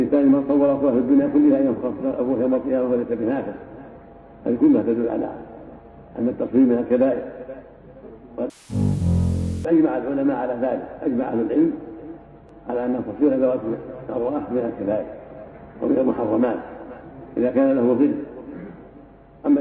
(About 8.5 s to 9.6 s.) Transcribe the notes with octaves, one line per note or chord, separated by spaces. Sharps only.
G1
F1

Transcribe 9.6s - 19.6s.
أجمع العلماء على ذلك. أجمع أهل العلم على أن تصوير ذوات الارواح من الكبائر. ومن المحرمات. إذا كان له ظل. أما